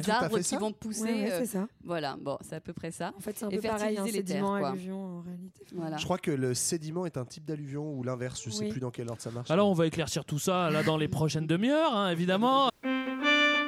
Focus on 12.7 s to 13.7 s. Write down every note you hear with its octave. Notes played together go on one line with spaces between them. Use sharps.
C4
D4 D5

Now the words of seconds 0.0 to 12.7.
les Tout à arbres fait qui ça. vont pousser. Ouais, ouais, euh, c'est ça. Voilà, bon, c'est à peu près ça. En fait, c'est un Et peu pareil, un fertiliser les sédiment, terres, quoi. alluvion en réalité. Voilà. Je crois que le sédiment est un type d'alluvion ou l'inverse, je sais Oui. plus dans quel ordre ça marche. Alors, on va éclaircir tout ça là dans les prochaines demi-heures, hein, évidemment.